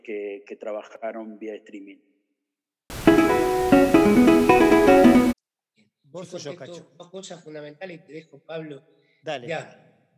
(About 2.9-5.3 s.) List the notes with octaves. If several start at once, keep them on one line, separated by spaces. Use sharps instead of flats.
E4 G#4
E4 G#4
F#4 B4
C#4 F#4
E4 G#4
G#3
B3
E4 G#4
F#4 B4
E4 G#4
E4 G#4
C#4 F#4
B3 E4
B3